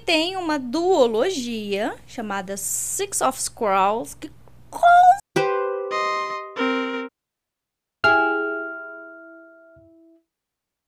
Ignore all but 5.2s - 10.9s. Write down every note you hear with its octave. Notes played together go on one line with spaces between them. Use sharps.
G4 B4 C5
D#5 C6
C4 A#4
E4 G4 G#4 F6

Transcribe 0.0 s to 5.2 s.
tem uma duologia chamada Six of Scrolls, que com